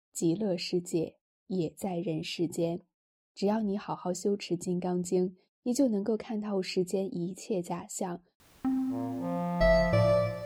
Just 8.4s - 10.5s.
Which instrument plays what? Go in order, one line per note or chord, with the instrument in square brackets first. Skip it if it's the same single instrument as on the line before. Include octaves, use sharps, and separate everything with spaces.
[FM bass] C4
[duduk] A#2
F3
[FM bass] F#1 [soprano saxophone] E5
[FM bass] A2 [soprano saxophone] D5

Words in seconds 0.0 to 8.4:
极乐世界也在人世间。只要你好好修持《金刚经》，你就能够看透世间一切假象。